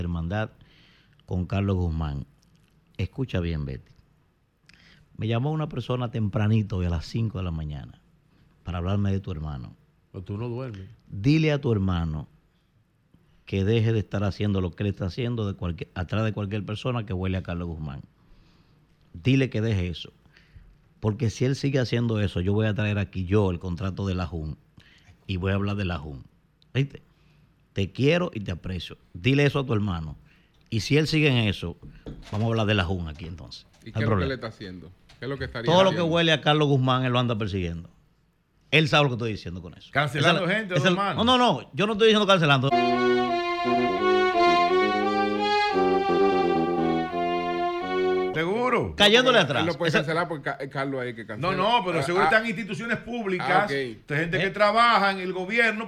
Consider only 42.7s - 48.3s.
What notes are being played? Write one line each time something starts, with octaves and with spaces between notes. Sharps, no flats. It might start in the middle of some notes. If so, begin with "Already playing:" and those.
Already playing: B2 F4
F#4
F4
B2
B2
F#2
G#2 F#4
A2 F4
E2
F2
F#2 F#4
G#2
G#2
G4
G#4
F#2 G4
F2
G2
F#2
F2
E2
F2
E2 F#4
F2 F4
F#2 F#4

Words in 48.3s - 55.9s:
Seguro. Cayéndole Él atrás. lo puede Esa- cancelar porque Ca- Carlos hay que No, cancelar. no, pero Ah, seguro ah, están instituciones públicas, Ah, gente Eh. que trabaja en el gobierno,